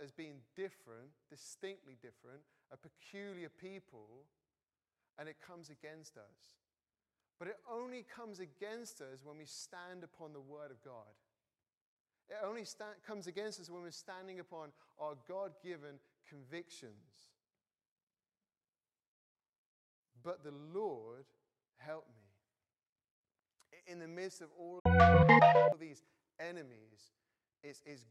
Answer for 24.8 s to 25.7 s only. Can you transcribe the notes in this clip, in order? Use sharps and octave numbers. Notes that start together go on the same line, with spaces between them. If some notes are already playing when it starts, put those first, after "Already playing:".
F2 B4 F#5
F5 D6
D#3
A#3 G#5 A#5 C6
D#5 F5 A#5
B4 D5